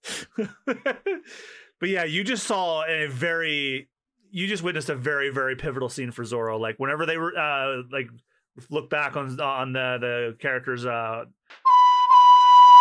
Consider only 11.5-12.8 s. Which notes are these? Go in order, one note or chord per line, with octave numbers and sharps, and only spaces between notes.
C6
B5
C6
B5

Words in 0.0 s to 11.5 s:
but yeah, you just saw a very, you just witnessed a very, very pivotal scene for Zoro. Like whenever they were, uh, like look back on on the the characters' uh,